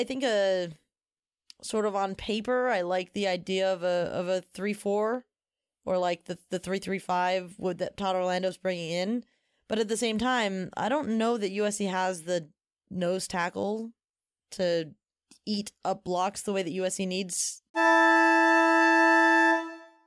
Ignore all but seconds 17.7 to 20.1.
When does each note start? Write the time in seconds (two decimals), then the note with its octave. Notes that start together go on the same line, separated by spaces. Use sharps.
17.76 E4 A5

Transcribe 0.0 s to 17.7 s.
think a sort of on paper I like the idea of a of a three four or like the the three three five with that Todd Orlando's bringing in, but at the same time I don't know that USC has the nose tackle to eat up blocks the way that USC needs